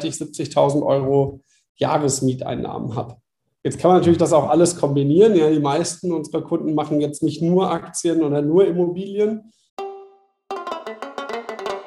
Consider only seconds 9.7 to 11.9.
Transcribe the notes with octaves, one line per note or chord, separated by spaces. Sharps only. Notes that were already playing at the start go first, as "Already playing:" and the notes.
G4
G4
F4
F4
E4
A3
C#4
C#4
A3
A#3
A3
G3
A3
G3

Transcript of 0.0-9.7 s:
ich 70.000 Euro Jahresmieteinnahmen habe. Jetzt kann man natürlich das auch alles kombinieren. Ja, die meisten unserer Kunden machen jetzt nicht nur Aktien oder nur Immobilien.